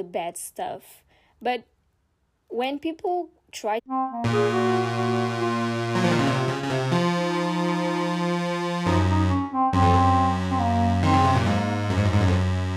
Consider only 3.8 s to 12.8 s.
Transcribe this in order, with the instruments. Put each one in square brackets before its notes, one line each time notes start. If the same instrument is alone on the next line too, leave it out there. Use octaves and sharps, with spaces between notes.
[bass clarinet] C4
A#3
[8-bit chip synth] A#2
[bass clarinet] G#4
F#4
F#4
F4
F4
[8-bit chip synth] F#3
F3
D#3
C#3
C3
C#3
C#3
C3
F3
[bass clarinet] D#4
[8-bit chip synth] F#2 [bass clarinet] D#4
[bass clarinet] D#4
C#4
C4
[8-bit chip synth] F#2 [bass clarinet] C4
[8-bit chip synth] F2
F#2
[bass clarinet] C4
A#3
[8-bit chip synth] D#3 [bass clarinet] C4
[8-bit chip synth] C#3
C3
A#2
[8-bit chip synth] G#2 [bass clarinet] A#3
[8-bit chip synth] F#2
G#2
F#2
G#2
F#2
F2
F#2